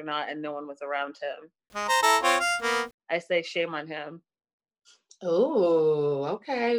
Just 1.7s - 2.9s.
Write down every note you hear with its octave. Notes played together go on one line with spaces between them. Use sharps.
G#3
C5 A#5
E4 A4 A#5
C4 F4 C#5
F5
A#3 B3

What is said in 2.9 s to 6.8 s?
I say shame on him. Oh, okay.